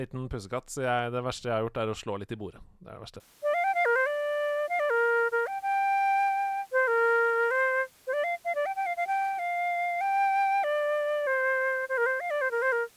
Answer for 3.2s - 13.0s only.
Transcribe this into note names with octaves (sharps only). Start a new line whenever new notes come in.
D5
F5
G5
F5
A#4
C5
D5
F5
D5
A#4
A#4
G5
G5
C5
A#4
C5
C5
D5
F5
F5
D5
G5
G5
F5
F5
G5
F5
G5
D5
C5
C5
A#4
C5
F5
D5
C5
A#4
C5
A#4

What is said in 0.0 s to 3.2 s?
liten pussekatt, så jeg, det verste jeg har gjort, er å slå litt i bordet. Det er det verste.